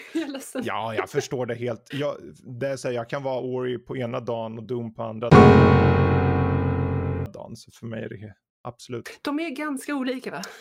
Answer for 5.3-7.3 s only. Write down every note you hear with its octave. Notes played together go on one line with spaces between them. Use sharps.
F#1 A2 C3 G#3 F#5 C#6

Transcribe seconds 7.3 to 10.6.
dagen. Så för mig är det absolut. De är ganska olika va?